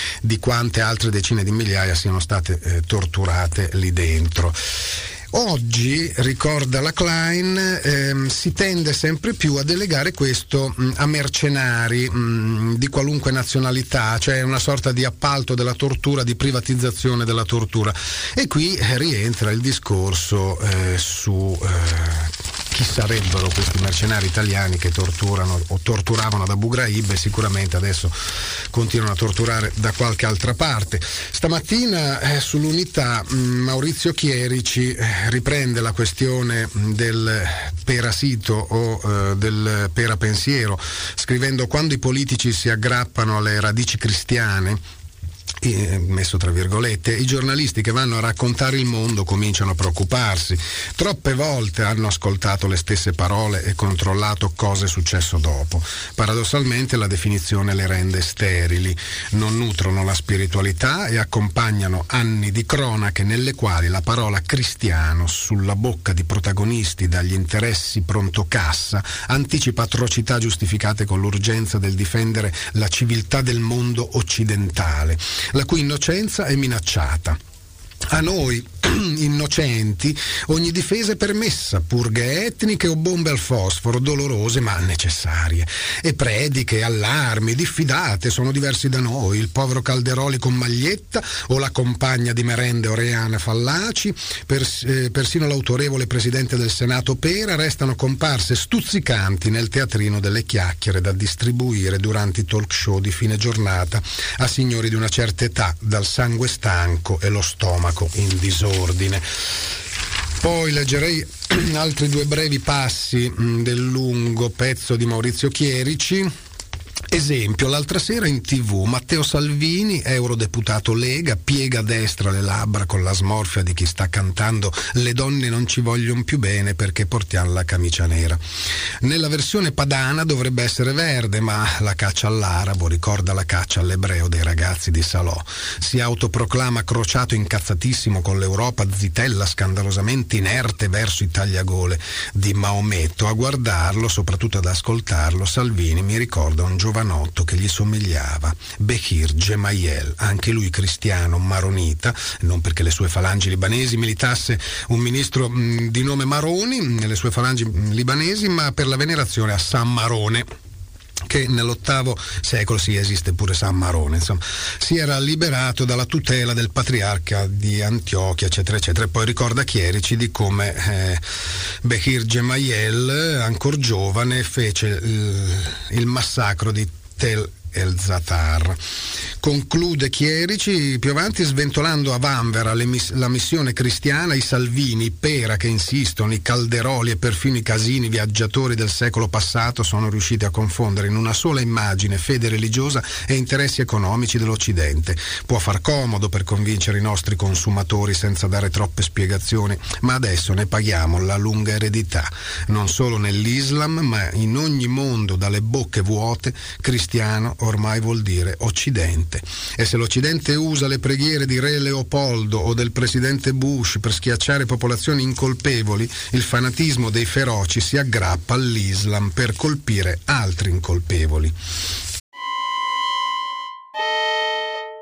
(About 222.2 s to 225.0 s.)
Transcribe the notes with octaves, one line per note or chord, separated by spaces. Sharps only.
B5 C6
A4 D#5